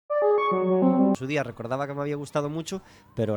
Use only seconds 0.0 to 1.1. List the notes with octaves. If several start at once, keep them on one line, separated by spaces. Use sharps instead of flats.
D5
G#4
C#6
F#3
F#3
C4
G3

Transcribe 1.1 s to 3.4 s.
su día, recordaba que me había gustado mucho, pero